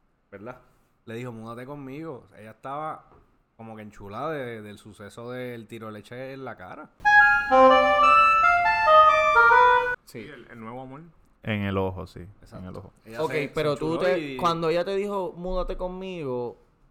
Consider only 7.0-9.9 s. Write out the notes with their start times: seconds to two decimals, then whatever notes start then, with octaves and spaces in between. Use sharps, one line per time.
7.05 G#5
7.20 F6
7.51 C4
7.70 D5
8.03 E6
8.43 F5
8.65 A5
8.87 D#5
9.09 D6
9.35 A#4
9.51 B4